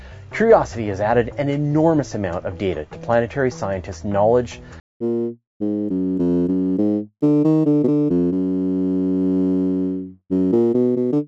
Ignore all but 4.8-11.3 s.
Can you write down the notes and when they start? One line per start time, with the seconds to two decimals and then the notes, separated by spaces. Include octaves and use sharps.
5.01 A#2
5.61 G#2
5.90 F#2
6.19 F2
6.48 F#2
6.78 G#2
7.22 D3
7.44 D#3
7.66 D3
7.84 B2
7.87 D3
8.10 F2
8.32 F#2
10.31 F#2
10.52 A#2
10.74 B2
10.96 B2
11.12 D3